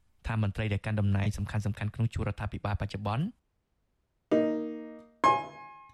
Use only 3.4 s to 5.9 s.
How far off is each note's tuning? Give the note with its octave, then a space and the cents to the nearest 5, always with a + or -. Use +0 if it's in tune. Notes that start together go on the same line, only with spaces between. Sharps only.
A#3 +0 D#4 +0
G#5 +0 C6 +40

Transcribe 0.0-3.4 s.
ថាមន្ត្រីដែលកាន់តំណែងសំខាន់សំខាន់ក្នុងជួររដ្ឋាភិបាលបច្ចុប្បន្ន